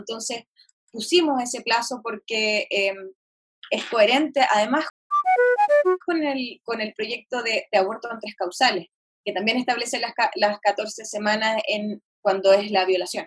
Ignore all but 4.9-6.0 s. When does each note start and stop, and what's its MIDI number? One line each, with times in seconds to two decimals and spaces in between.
5.11 5.20 86
5.25 5.35 78
5.37 5.56 71
5.57 5.65 80
5.69 5.81 74
5.85 5.93 66